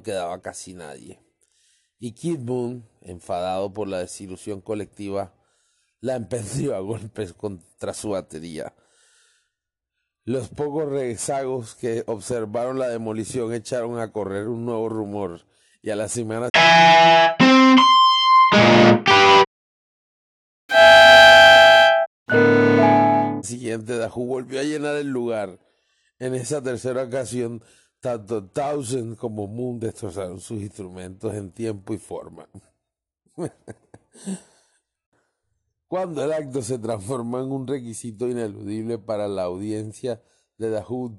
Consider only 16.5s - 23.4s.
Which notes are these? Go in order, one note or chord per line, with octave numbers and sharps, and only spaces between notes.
E5 G#5
C4
C6
A#2 G#3
G4 B4
E5 G5 G#5
A2 D3 B3 A#4 D#5 F#6
E5 G#5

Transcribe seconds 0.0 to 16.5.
quedaba casi nadie y Kid Moon, enfadado por la desilusión colectiva, la emprendió a golpes contra su batería. Los pocos rezagos que observaron la demolición echaron a correr un nuevo rumor y a la semana